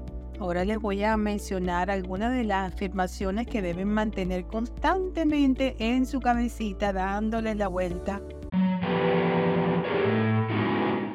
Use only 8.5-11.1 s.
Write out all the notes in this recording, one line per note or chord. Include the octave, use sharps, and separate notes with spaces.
F#3
E3 F3 B3 G4 B4 G5
D#4 E4 G4 G#4 A#4 C#5
A2
G#3 B3 C#4 D#4 E4 F#4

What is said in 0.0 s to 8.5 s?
Ahora les voy a mencionar algunas de las afirmaciones que deben mantener constantemente en su cabecita, dándoles la vuelta.